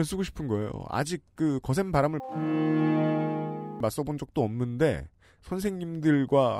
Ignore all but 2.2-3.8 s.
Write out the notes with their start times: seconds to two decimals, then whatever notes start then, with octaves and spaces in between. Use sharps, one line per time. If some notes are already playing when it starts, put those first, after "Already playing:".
Already playing: C4
2.32 A#2 D#3
2.79 G#3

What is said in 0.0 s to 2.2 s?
쓰고 싶은 거예요. 아직 그 거센 바람을